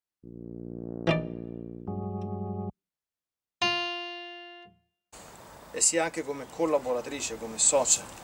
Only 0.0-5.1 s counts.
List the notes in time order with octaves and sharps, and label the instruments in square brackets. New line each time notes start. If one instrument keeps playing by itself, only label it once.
[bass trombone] A#1
[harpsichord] E3 D#4 D5
[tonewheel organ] G2 F#3 G#3
[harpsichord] F4